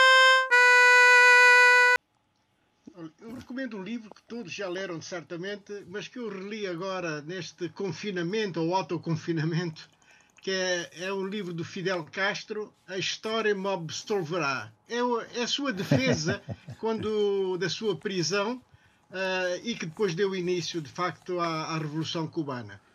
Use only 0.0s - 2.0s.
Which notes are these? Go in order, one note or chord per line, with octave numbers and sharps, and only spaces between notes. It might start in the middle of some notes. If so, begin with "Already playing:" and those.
Already playing: C5
B4